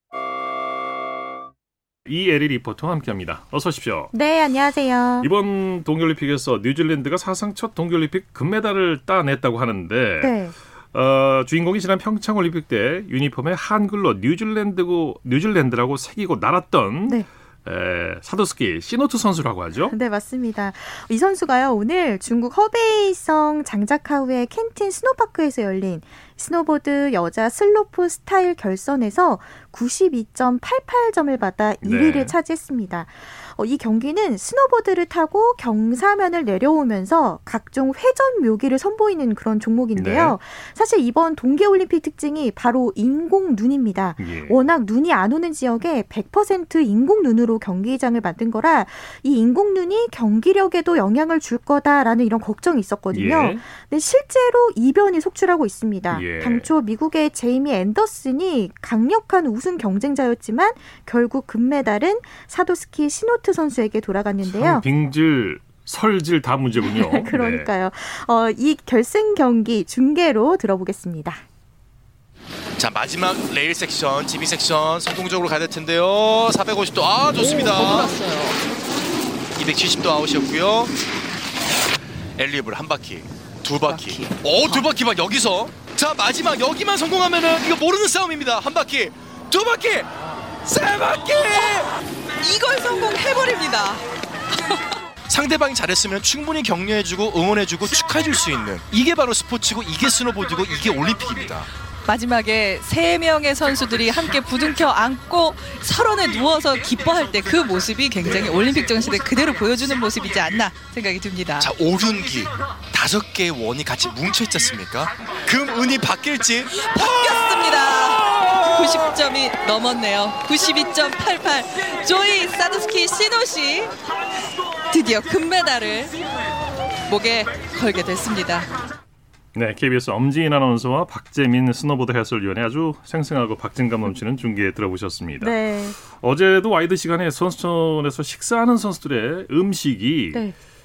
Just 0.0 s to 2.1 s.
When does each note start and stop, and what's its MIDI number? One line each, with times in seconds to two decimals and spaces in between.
0.13 1.46 36
0.13 1.46 48
0.13 1.46 76
0.13 1.46 77
0.13 1.46 85
0.13 1.46 86